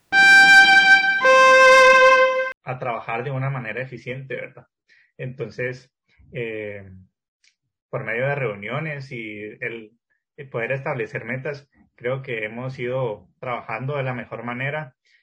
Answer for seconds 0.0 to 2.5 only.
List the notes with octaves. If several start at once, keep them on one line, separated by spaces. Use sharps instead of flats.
G5
C5